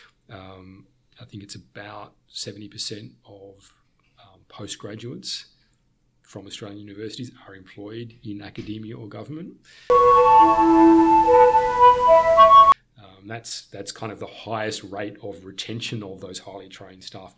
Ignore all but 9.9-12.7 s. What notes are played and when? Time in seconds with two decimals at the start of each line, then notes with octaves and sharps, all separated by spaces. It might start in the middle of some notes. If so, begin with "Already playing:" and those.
Already playing: B4 C#6
10.12 A5
10.40 E4
10.68 A5
10.96 A5
11.24 B4
11.52 B4
11.80 B5
12.08 E5
12.36 C#6